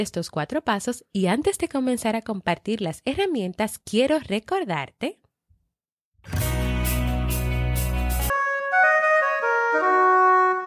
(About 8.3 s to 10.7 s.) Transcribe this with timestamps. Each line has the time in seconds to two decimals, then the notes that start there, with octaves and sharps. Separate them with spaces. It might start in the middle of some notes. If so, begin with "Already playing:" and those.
Already playing: C#5
8.72 F#5
8.83 D#5
9.02 D#5
9.22 C#5
9.42 A#4
9.73 D#4
9.81 F#4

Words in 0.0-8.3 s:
estos cuatro pasos y antes de comenzar a compartir las herramientas, quiero recordarte